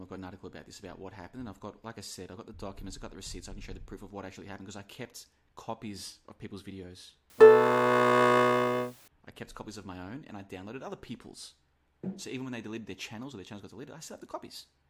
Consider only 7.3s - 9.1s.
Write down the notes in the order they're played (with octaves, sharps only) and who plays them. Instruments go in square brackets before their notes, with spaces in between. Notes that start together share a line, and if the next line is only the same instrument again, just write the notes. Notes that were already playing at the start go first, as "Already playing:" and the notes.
[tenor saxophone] B2 [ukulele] A4